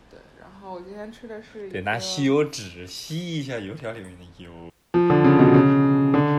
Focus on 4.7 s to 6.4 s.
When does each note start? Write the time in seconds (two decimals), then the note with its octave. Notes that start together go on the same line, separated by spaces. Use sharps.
4.94 F3
5.10 D3
5.24 C#3
5.39 B2
5.54 C#3
6.14 D3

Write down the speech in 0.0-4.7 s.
对，然后我今天吃的是得拿吸油纸吸一下油条里面的油，